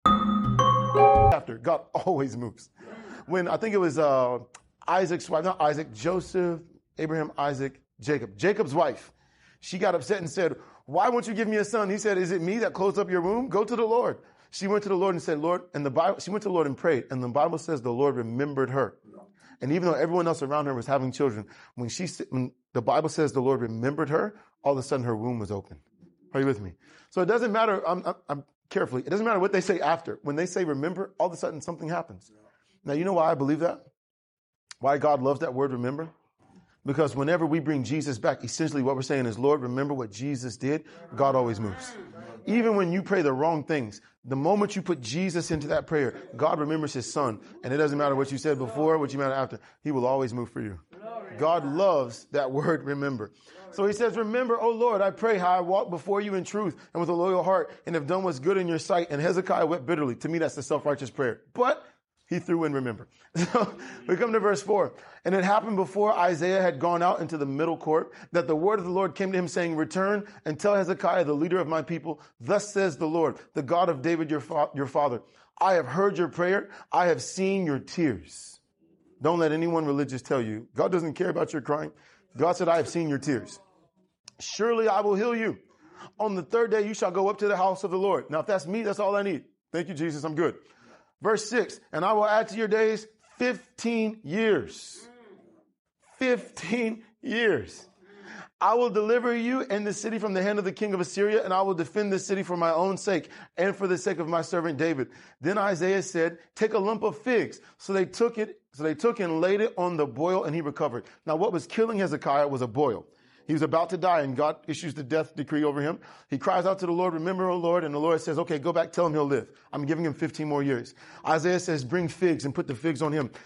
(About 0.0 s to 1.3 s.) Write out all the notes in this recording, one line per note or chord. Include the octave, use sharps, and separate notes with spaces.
G#3 A#3 D#6
B2 G3
C5 C#6
G#4 C#5 G5
E1 A1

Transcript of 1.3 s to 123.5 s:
after. God always moves. When I think it was, uh, Isaac's wife, not Isaac, Joseph, Abraham, Isaac, Jacob, Jacob's wife, she got upset and said, why won't you give me a son? He said, is it me that closed up your womb? Go to the Lord. She went to the Lord and said, Lord, and the Bible, she went to the Lord and prayed, and the Bible says the Lord remembered her. And even though everyone else around her was having children, when she, when the Bible says the Lord remembered her, all of a sudden her womb was open. Are you with me? So it doesn't matter, I'm, I'm, I'm carefully, it doesn't matter what they say after. When they say remember, all of a sudden something happens. Now, you know why I believe that? Why God loves that word remember? Because whenever we bring Jesus back, essentially what we're saying is, Lord, remember what Jesus did? God always moves. Even when you pray the wrong things, the moment you put Jesus into that prayer, God remembers his son. And it doesn't matter what you said before, what you meant after. He will always move for you. God loves that word remember. So he says, remember, oh Lord, I pray how I walk before you in truth and with a loyal heart and have done what's good in your sight. And Hezekiah wept bitterly. To me, that's the self-righteous prayer. But he threw in remember. So we come to verse four. And it happened before Isaiah had gone out into the middle court that the word of the Lord came to him saying, return and tell Hezekiah, the leader of my people, thus says the Lord, the God of David, your, fa- your father. I have heard your prayer. I have seen your tears. Don't let anyone religious tell you God doesn't care about your crying. God said, I have seen your tears. Surely I will heal you. On the third day, you shall go up to the house of the Lord. Now, if that's me, that's all I need. Thank you, Jesus. I'm good. Verse six, and I will add to your days 15 years. 15 years. I will deliver you and the city from the hand of the king of Assyria, and I will defend the city for my own sake and for the sake of my servant David. Then Isaiah said, take a lump of figs. So they took it, so they took and laid it on the boil and he recovered. Now what was killing Hezekiah was a boil. He was about to die and God issues the death decree over him. He cries out to the Lord, remember, O Lord. And the Lord says, okay, go back, tell him he'll live. I'm giving him 15 more years. Isaiah says, bring figs and put the figs on him.